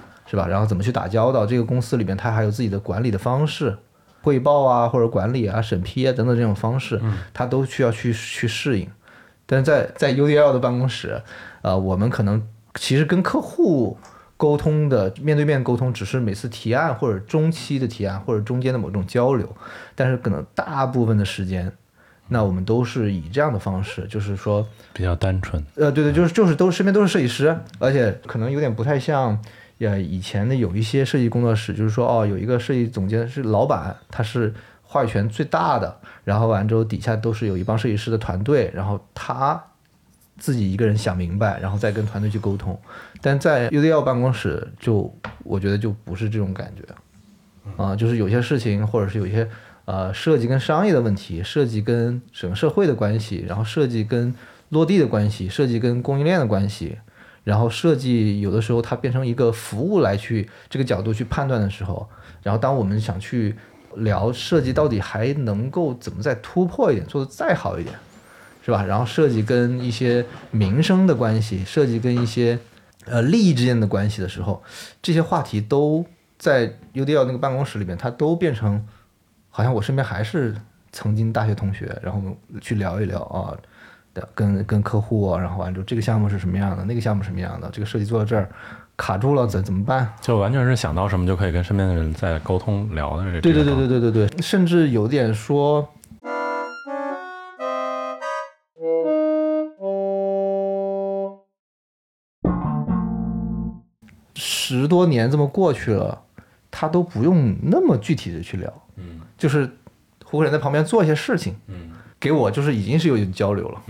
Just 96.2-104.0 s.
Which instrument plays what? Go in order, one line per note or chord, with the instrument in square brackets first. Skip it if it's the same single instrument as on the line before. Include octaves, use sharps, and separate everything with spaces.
[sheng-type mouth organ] B3 D4 E4 F5
F6
C#4 D4
F#4
C4 D#5 E5
C#5 D#5 A#5 B5 G6
[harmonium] E3
D#4
G3
[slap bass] E1 A#1 F3 D4
D3 A3 B3
A#1 F3 A3 A#3